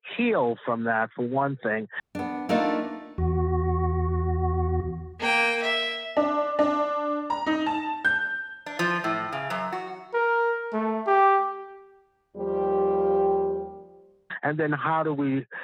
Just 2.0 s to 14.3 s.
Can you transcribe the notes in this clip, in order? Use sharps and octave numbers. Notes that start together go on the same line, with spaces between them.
B3 D4
A3 A#3 D4 D#4 F4
E2 F#4
A#3 G5
E5
D4
D4
A#5
D#4
A5
G6
D4
F3
A2
C#3
F#2
F#4
A#4
A3
G4
D#2 F3 G3 G4